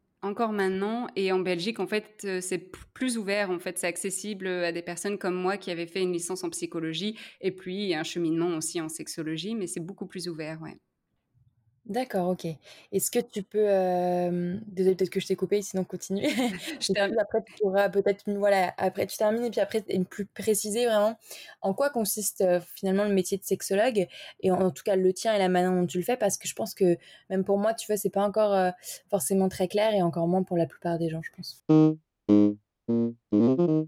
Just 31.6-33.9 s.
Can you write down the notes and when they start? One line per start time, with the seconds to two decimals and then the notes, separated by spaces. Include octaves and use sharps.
31.69 D#3
32.29 G#2
32.88 A#2
33.32 G#2
33.40 A#2
33.48 C3
33.58 F3
33.67 D#3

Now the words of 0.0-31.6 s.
encore maintenant. Et en Belgique, en fait, euh, c'est plus ouvert. En fait, c'est accessible à des personnes comme moi qui avaient fait une licence en psychologie et puis un cheminement aussi en sexologie, mais c'est beaucoup plus ouvert, ouais. D'accord, ok. Est-ce que tu peux, euh... désolé peut-être que je t'ai coupé, sinon continue. je après tu pourras peut-être, voilà, après tu termines et puis après plus préciser vraiment en quoi consiste finalement le métier de sexologue et en, tout cas le tien et la manière dont tu le fais? Parce que je pense que même pour moi, tu vois, c'est pas encore forcément très clair et encore moins pour la plupart des gens, je pense.